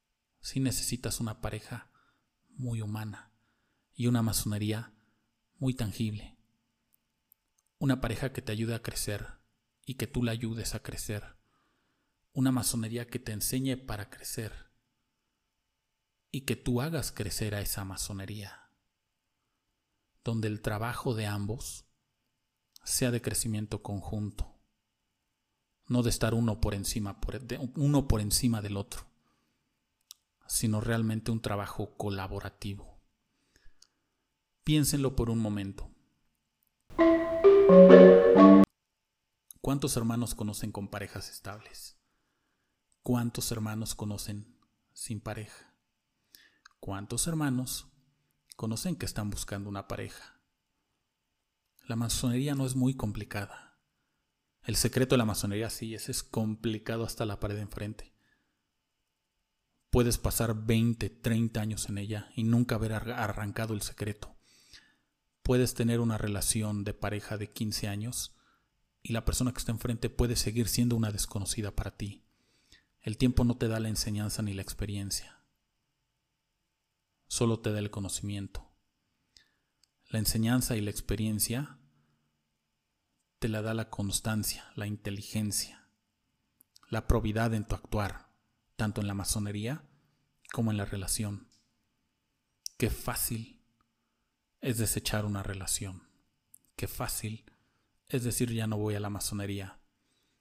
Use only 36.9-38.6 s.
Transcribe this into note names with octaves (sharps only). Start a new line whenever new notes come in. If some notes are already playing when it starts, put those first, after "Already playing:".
E4 E5
G4
F#3 C#5
C4 F#4 A4 A#4 C#5 D5
G3 D4 E5 C#6